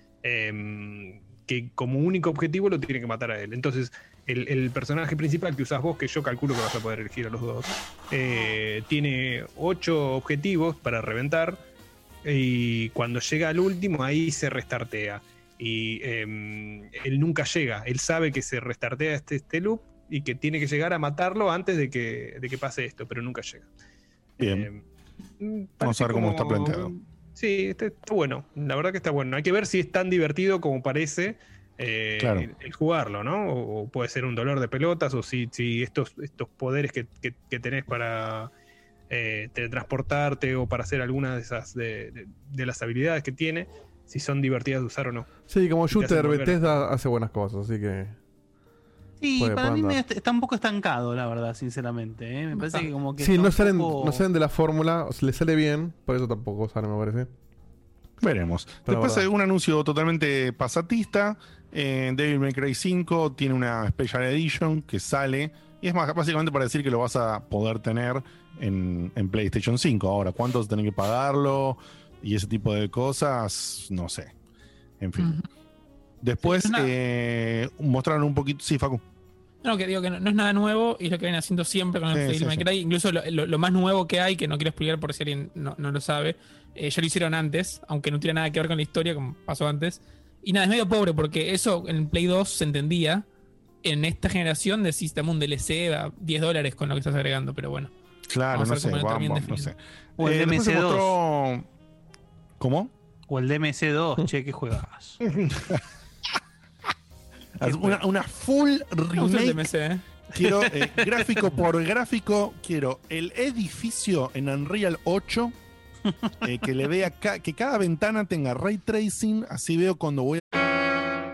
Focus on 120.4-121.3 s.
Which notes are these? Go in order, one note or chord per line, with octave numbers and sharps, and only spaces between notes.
F2 E3 C#4 C#7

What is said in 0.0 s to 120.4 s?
eh, que como único objetivo lo tiene que matar a él. Entonces, el, el personaje principal que usas vos, que yo calculo que vas a poder elegir a los dos, eh, tiene ocho objetivos para reventar y cuando llega al último ahí se restartea. Y eh, él nunca llega, él sabe que se restartea este, este loop y que tiene que llegar a matarlo antes de que, de que pase esto, pero nunca llega. Bien. Eh, mm, Vamos a ver cómo está planteado. Sí, este está bueno. La verdad que está bueno. Hay que ver si es tan divertido como parece eh, Claro. el, el jugarlo, ¿no? O, o puede ser un dolor de pelotas, o si, si estos, estos poderes que, que- que tenés para eh, teletransportarte o para hacer alguna de esas de, de- de las habilidades que tiene, si son divertidas de usar o no. Sí, como shooter. Bethesda hace buenas cosas, así que. Sí, Puede- para puede mí está un poco estancado, la verdad, sinceramente. ¿eh? Me parece que como que. Sí, no salen, poco- no salen de la fórmula, o sea, le sale bien, por eso tampoco sale, me parece. Veremos. Pero Después hay un anuncio totalmente pasatista. Eh, Devil May Cry 5 tiene una Special Edition que sale. Y es más, básicamente para decir que lo vas a poder tener en, en PlayStation 5. Ahora, ¿cuántos tenés que pagarlo? Y ese tipo de cosas, no sé. En fin. Después Sí, eh, mostraron un poquito. Sí, Facu. No, que digo que no, no es nada nuevo y es lo que vienen haciendo siempre con el Sí, sí, sí. Incluso lo, lo- lo más nuevo que hay, que no quiero explicar por si alguien no, no lo sabe, eh, ya lo hicieron antes, aunque no tiene nada que ver con la historia, como pasó antes. Y nada, es medio pobre porque eso en Play 2 se entendía. En esta generación decís, dame un DLC a 10 dólares con lo que estás agregando, pero bueno. Claro, no sé. Vamos, no sé. O el Eh, después se DMC2. mostró- ¿Cómo? O el DMC2, che, que juegas. Una, una full remake DMC, ¿eh? Quiero eh, gráfico por gráfico, quiero el edificio en Unreal 8 eh, que le vea ca- que cada ventana tenga ray tracing, así veo cuando voy